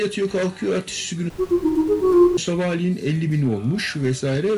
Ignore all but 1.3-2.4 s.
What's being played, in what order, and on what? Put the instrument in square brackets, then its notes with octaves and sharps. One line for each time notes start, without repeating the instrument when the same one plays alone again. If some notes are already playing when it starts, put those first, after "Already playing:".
[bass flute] F#4
F4
D#4
D#4
G#4
F#4
F4